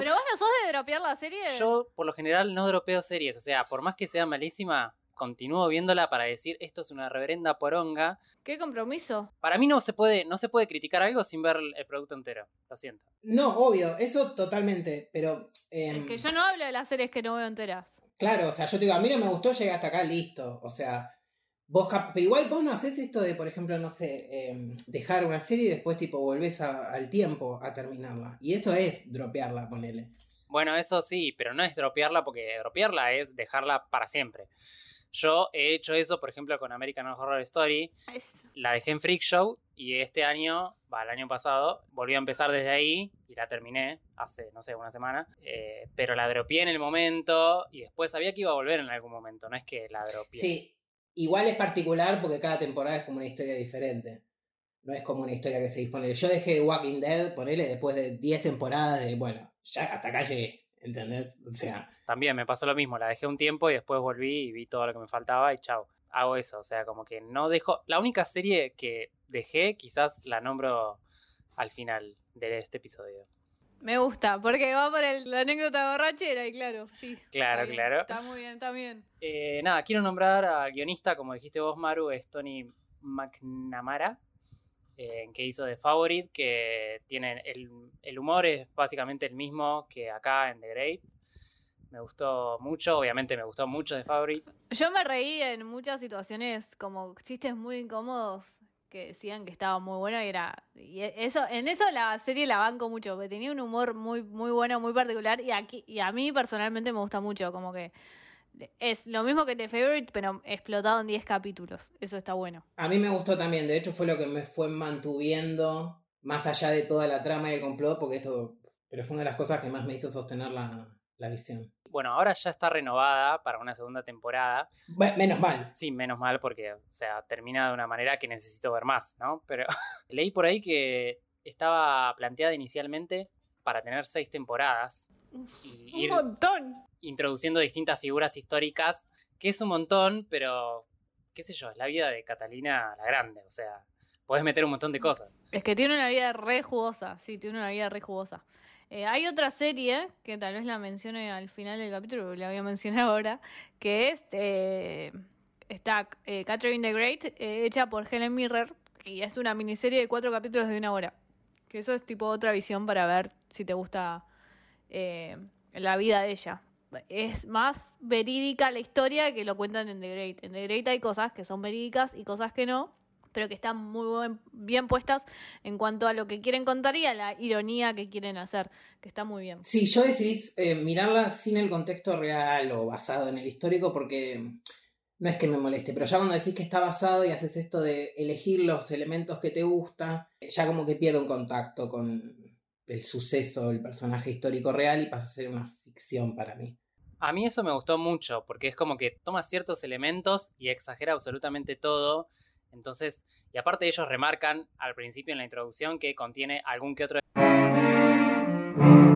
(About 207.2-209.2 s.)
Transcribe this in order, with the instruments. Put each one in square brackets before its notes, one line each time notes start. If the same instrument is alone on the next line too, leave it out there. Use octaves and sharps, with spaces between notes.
[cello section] C#3 G3 E4
A#3 C#4 D4
F3
[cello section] D2 E3 F3 [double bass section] D3